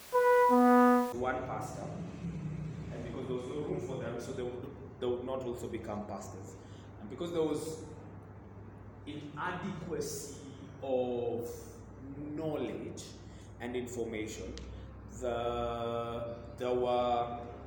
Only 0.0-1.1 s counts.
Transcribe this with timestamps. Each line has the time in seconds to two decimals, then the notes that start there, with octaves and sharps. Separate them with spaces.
0.14 B4
0.52 B3